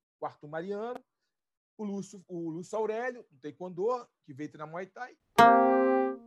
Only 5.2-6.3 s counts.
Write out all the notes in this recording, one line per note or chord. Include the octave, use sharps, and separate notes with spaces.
A#3 C4 G4